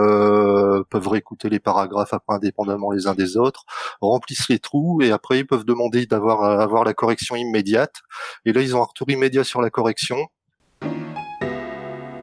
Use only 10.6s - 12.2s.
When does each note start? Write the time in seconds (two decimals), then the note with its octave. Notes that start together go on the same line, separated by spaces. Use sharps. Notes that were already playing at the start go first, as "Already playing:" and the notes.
10.82 D#3 E3 A#3 C#4 D4 F4
11.16 G#5 D#7
11.41 C#2 B3 F#4 G4 E5 A#6